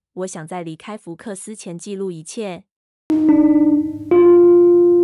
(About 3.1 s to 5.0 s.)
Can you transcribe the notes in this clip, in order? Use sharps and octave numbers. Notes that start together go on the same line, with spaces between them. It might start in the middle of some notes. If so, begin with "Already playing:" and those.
Already playing: D#4
D4
F4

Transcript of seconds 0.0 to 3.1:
我想在离开福克斯前记录一切。